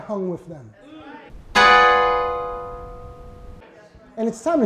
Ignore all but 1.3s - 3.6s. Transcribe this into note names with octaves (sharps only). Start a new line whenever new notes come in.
F4 G#4 B4 D5 F#5